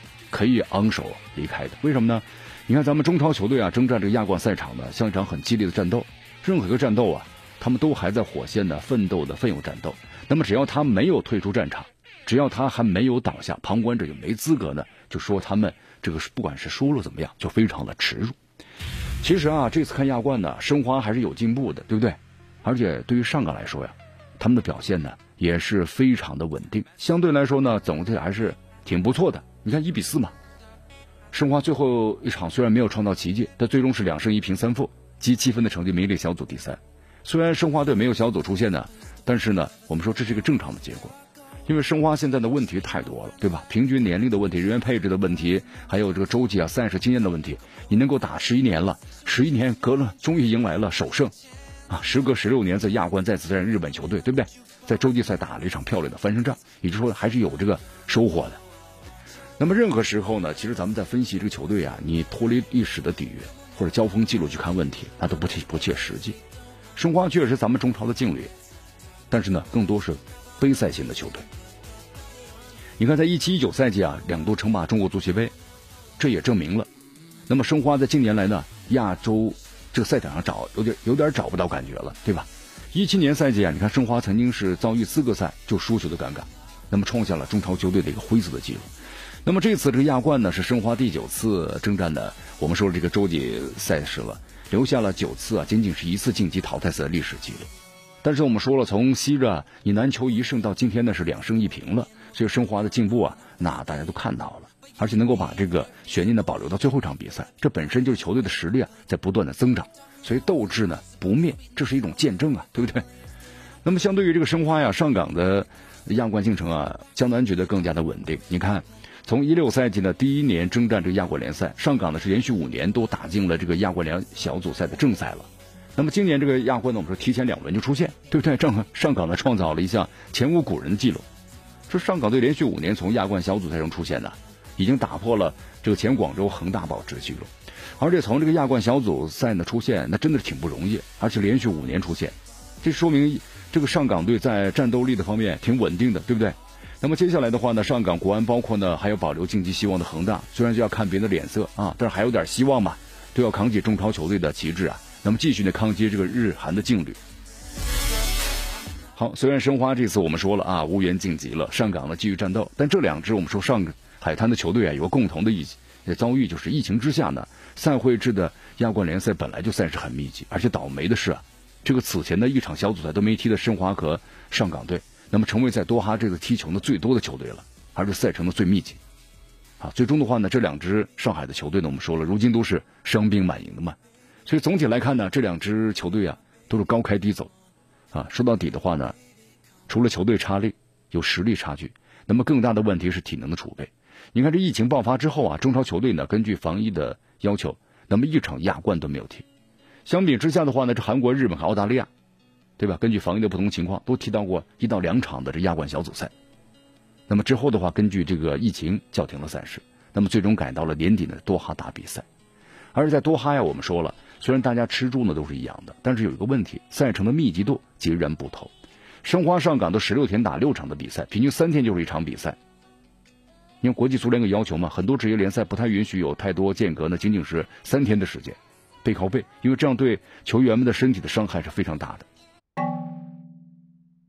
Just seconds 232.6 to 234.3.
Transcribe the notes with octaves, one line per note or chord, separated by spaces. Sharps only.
D#3 F3 B3 D5 G5 G#5